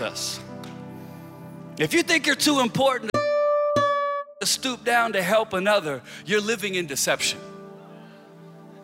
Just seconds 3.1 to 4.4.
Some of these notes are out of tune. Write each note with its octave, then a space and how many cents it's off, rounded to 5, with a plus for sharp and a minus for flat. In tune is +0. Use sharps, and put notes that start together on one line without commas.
D5 +0
D5 -45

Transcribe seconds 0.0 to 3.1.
us. If you think you're too important